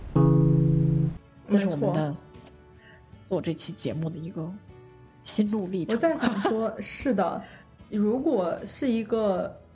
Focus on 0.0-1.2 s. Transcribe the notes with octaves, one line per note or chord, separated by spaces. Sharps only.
C#3 E3